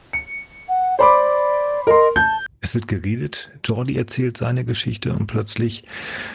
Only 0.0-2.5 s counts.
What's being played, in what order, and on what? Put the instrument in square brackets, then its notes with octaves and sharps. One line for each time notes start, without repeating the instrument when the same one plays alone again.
[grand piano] C#7
[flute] F#5
[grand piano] C5 B5 D6 [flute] D5
[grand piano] A#4 C6 [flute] D#5
[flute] A5 [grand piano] G6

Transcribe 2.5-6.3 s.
Es wird geredet, Jordi erzählt seine Geschichte und plötzlich